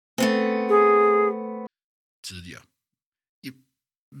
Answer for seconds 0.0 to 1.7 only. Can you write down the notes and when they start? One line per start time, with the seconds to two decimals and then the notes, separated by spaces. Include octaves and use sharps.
0.18 A3 B3 C4
0.69 G#4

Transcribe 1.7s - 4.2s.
tidligere. Jeg,